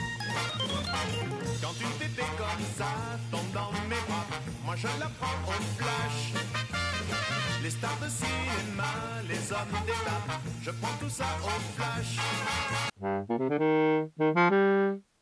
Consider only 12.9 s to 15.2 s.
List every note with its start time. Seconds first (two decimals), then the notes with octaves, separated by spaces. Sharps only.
12.99 G2
13.29 A#2
13.38 C3
13.49 D3
13.59 D#3
14.19 D#3
14.35 F3
14.51 G3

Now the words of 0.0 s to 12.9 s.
Quand une pépé comme ça tombe dans mes bras, moi je la prends au flash. Les stars de cinéma, les hommes d'état, je prends tout ça au flash.